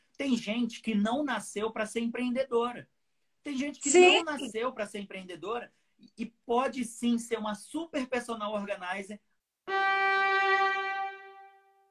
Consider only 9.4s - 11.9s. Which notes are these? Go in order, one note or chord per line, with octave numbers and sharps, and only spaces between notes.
G4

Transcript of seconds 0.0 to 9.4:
Tem gente que não nasceu para ser empreendedora. Tem gente que sim. não nasceu para ser empreendedora e pode sim ser uma super personal organizer